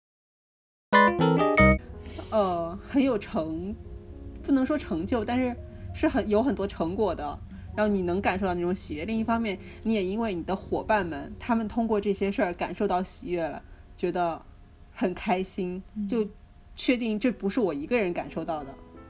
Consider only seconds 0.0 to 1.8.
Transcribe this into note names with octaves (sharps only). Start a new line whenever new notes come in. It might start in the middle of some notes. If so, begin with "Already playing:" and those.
G#3 B4 D5 B5 C6 A6
F4
E3 C4 A4 A#4
D4 G4 G#4 D#5
C2 G3 D#4 A#4 D#5 C#7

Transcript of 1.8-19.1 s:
呃，很有成，不能说成就，但是是很有很多成果的。然后你能感受到那种喜悦。另一方面，你也因为你的伙伴们，他们通过这些事儿感受到喜悦了，觉得很开心，就确定这不是我一个人感受到的。